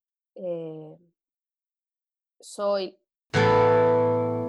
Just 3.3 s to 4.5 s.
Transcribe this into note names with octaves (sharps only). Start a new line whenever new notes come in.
A2 E3 B3 A4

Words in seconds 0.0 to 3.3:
Eh, soy